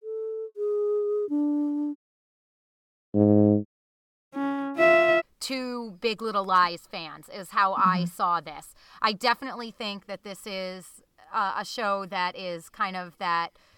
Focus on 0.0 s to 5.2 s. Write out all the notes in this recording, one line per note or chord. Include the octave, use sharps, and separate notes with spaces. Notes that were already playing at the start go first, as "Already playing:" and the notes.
A4
G#4
D4
G#2
C#4
F4 E5